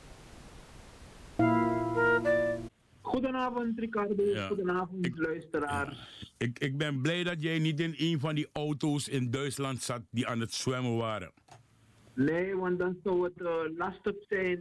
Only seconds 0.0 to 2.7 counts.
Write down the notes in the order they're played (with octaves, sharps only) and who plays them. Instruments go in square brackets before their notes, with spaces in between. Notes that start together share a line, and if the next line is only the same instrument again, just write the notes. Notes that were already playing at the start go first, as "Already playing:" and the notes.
[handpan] A#2 E4 F5
[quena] A#4
D5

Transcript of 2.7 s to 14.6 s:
Goedenavond Ricardo, Ja. goedenavond luisteraars. Ik, ik ben blij dat jij niet in een van die auto's in Duitsland zat die aan het zwemmen waren. Nee, want dan zou het eh, lastig zijn.